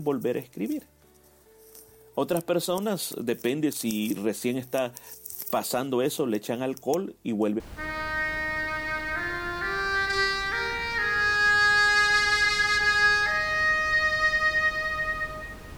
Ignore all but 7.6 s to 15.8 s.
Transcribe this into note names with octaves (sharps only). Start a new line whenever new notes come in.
D#4
F4
G4
G4
A#4
G#4
G#4
D#5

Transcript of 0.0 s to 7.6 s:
volver a escribir. Otras personas, depende si recién está pasando eso, le echan alcohol y vuelve